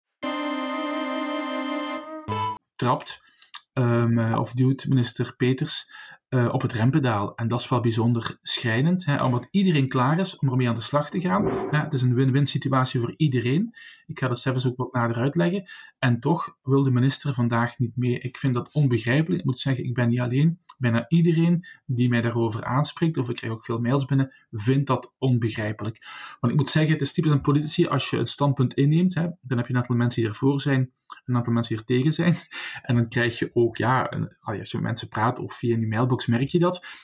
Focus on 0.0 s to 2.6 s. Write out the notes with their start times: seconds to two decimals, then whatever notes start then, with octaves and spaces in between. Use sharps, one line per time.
0.23 C4 D4 D#4 C6
2.28 G#2 A4 B5